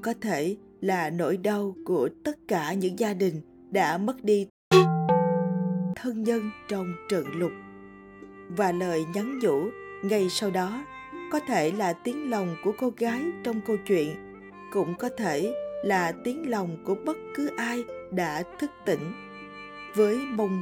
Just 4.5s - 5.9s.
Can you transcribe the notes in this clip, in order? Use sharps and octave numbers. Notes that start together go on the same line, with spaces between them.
E3 F#4
F#3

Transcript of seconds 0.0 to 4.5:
có thể là nỗi đau của tất cả những gia đình đã mất đi